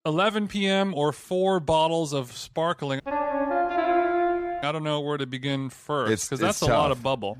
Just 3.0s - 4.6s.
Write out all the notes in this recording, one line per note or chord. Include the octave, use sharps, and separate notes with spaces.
C#4
D4
C#4
F4
F4
E4
F4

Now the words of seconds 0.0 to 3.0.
11 p.m. or four bottles of sparkling.